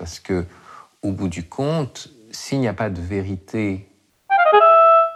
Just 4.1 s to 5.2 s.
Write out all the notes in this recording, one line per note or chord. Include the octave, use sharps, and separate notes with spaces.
G5
F5
D#5
G#4
E5